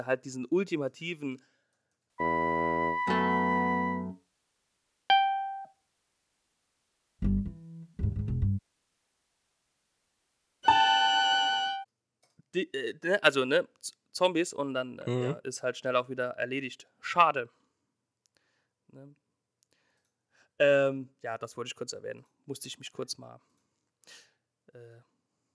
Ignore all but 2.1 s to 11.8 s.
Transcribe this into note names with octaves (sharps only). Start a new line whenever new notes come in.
E2 B5
F#2 A3 B3
G5
G1 G3
E3
D#2 G#2
G#2 D#3
E1
G2
G5 A5 F#6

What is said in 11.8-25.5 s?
äh, ne, also ne, Zombies und dann äh, mhm. ja, ist halt schnell auch wieder erledigt. Schade. Ne? Ähm, ja, das wollte ich kurz erwähnen. Musste ich mich kurz mal äh,